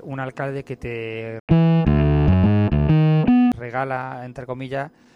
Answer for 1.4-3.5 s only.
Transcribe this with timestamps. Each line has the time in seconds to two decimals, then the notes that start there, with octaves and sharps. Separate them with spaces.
1.51 E3
1.86 D2
2.28 F#2
2.44 G#2
2.72 D2
2.89 D#3
3.28 B3